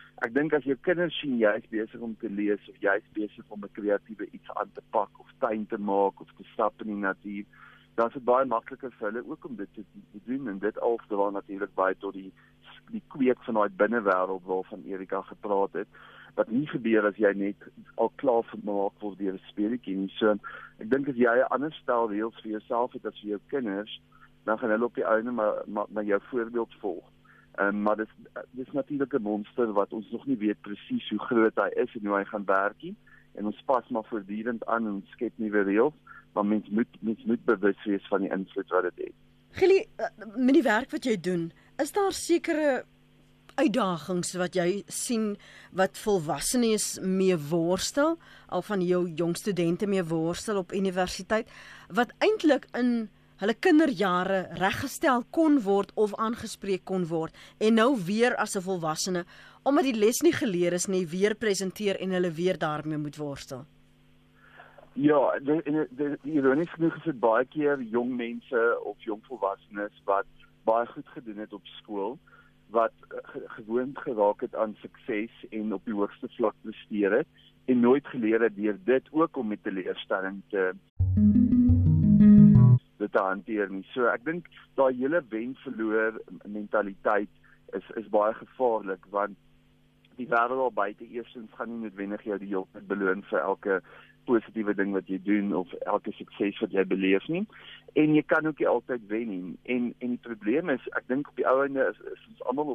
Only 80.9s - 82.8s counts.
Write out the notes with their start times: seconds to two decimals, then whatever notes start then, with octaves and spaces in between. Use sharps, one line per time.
81.00 F#2
81.17 G#3
81.35 B3
81.52 B3
81.69 F#2
81.86 D#3
82.03 G#3
82.20 G#3
82.38 D#3
82.55 B2